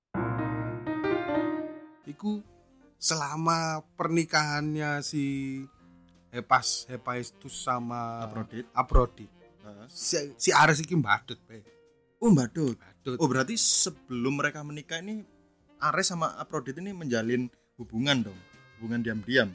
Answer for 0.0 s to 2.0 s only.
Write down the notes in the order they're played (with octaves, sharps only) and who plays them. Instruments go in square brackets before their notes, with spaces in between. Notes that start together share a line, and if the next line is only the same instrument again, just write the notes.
[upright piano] C2 A#2
D#4
D#4
G4
F4
D4
D#4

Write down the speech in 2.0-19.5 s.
Iku selama pernikahannya si Hepas Hephaestus sama Aphrodite. Aphrodite, oh. si, si Ares iki mbadut be. Oh, Mbadut. Mbadut. Oh, berarti sebelum mereka menikah ini Ares sama Aphrodite ini menjalin hubungan dong. Hubungan diam-diam.